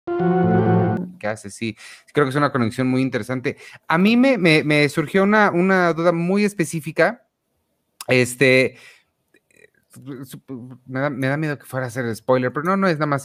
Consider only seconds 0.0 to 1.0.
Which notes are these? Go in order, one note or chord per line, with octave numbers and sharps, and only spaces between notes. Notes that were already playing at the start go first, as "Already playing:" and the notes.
F4
F3 F#4
A2
F#4
G4
F3 F#4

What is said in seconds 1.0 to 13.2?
hace? Sí, creo que es una conexión muy interesante. A mí me, surgió una, una, duda muy específica. Este, me da, miedo que fuera a ser spoiler, pero no, no es nada más.